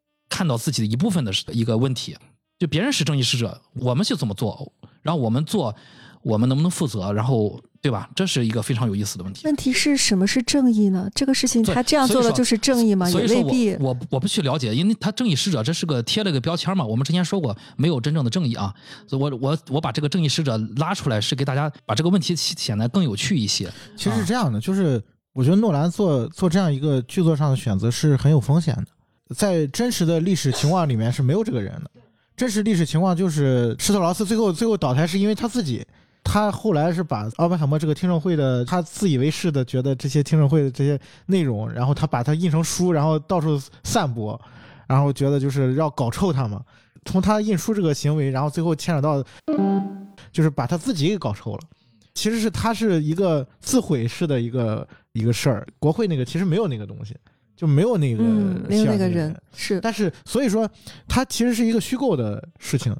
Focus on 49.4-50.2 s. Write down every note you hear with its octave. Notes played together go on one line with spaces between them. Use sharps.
D#4
D4
G3